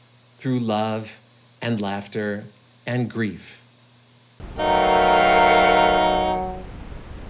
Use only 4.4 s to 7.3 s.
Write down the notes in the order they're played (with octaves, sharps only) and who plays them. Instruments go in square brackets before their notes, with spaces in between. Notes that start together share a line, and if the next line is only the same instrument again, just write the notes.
[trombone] F#3 [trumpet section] A3 B4 F5 [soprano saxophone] D#4 [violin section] A#4 G5 C#7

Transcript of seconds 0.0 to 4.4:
through love and laughter and grief.